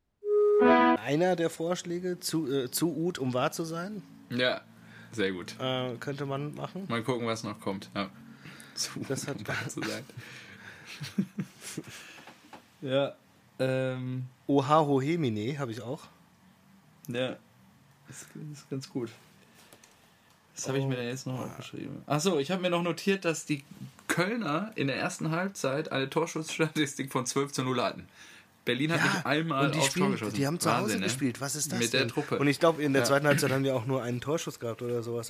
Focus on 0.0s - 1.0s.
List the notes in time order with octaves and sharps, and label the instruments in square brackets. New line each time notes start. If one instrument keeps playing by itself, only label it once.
[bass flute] G#4
[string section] B3 E4